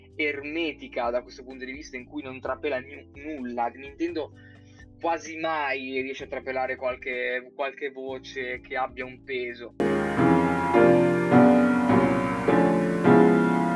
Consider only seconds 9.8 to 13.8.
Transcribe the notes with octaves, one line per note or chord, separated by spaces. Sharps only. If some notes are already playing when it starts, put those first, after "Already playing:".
Already playing: D#2 D#3 G#3 C#4 F4
F2 C#3 E3
C3 F3 A#3 D4 F4
F#2 C#3 F#3 B3 D4
C2 A#2 F#3 A#3 C#4
D3 F3 A3 C#4
C#3 F3 G#3 B3 E4